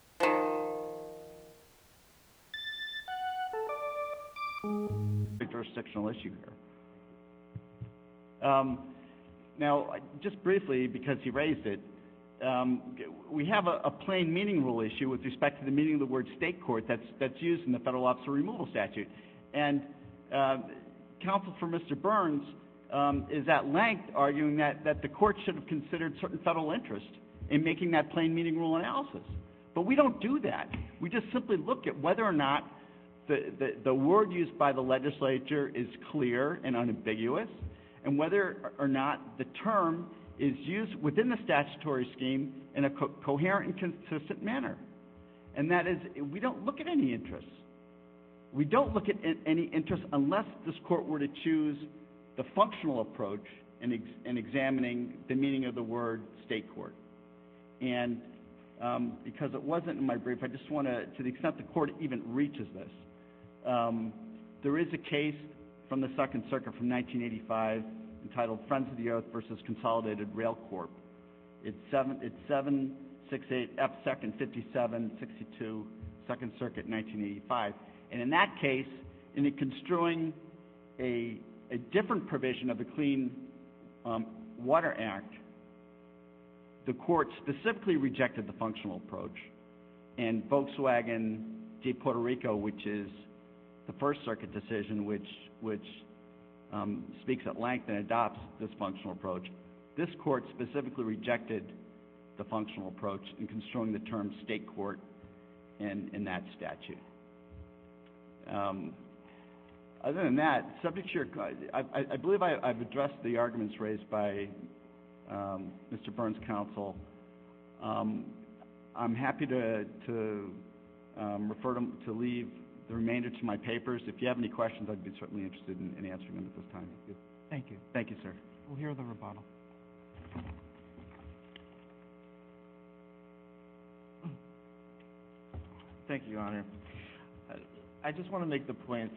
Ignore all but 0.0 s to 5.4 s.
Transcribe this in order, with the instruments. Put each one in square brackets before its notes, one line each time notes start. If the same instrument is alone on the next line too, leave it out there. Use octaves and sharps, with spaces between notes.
[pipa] D#3 F3
[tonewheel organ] A6
F#5
A4
D5
D6
G#3
G#2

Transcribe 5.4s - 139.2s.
a jurisdictional issue here. Um, now, just briefly, because he raised it, um, we have a plain meaning rule issue with respect to the meaning of the word state court that's used in the federal officer removal statute. And uh, counsel for Mr. Burns Um, is at length arguing that the court should have considered certain federal interests in making that plain meaning rule analysis. But we don't do that. We just simply look at whether or not the word used by the legislature is clear and unambiguous, and whether or not the term is used within the statutory scheme in a coherent and consistent manner. And that is, we don't look at any interests. We don't look at any interests unless this court were to choose the functional approach in examining the meaning of the word state court. And um, because it wasn't in my brief, I just want to, to the extent the court even reaches this, um, there is a case from the Second Circuit from 1985 entitled Friends of the Earth versus Consolidated Rail Corp. It's 768 F. 2nd 5762, Second Circuit, 1985. And in that case, in construing a different provision of the Clean um, Water Act, the court specifically rejected the functional approach. And Volkswagen de Puerto Rico, which is the First Circuit decision, which um, speaks at length and adopts this functional approach, this court specifically rejected the functional approach in construing the term state court in that statute. Um, Other than that, subject to your, I believe I've addressed the arguments raised by um, Mr. Burns' counsel. Um, I'm happy to um, refer them, to leave the remainder to my papers. If you have any questions, I'd be certainly interested in answering them at this time. Thank you. Thank you, sir. We'll hear the rebuttal. Thank you, Your Honor. I just want to make the point,